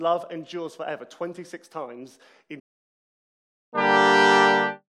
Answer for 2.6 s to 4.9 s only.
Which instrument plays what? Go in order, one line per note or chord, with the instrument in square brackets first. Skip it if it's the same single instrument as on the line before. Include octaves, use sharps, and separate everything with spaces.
[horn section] D3 G3 A#3 D4 G4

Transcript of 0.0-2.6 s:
love endures forever, 26 times in